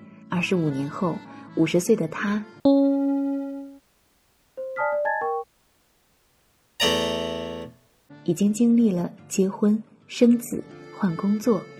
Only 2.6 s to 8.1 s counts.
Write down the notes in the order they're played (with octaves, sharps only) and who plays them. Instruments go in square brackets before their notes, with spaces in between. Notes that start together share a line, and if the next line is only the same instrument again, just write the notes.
[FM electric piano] C#4
[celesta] C5
D5 G#5 A5 D#6 F6 B6
D5
D#5 G#5 A5 G#6 A6
A#4 G5 C#6
[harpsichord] E2 A3 D5 A#5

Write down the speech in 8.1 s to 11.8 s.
已经经历了结婚、生子、换工作。